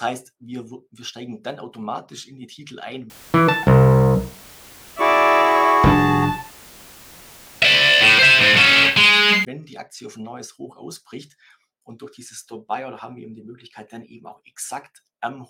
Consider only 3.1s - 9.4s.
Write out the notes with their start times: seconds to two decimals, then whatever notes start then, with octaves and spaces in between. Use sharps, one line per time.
3.34 E3
3.48 A5
3.67 C2
5.00 E4 F#4 G#4 D5 E5 C#6
5.84 F1 G3 D4 A5
7.63 D5 E5
8.01 A2
8.19 C5 E5
8.43 G#2
8.57 C#4 A4
8.97 G#3